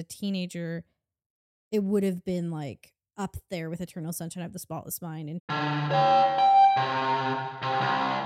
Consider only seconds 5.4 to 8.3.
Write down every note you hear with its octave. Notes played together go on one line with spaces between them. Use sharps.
D3
C#5 G5
G5
C3
C3
C2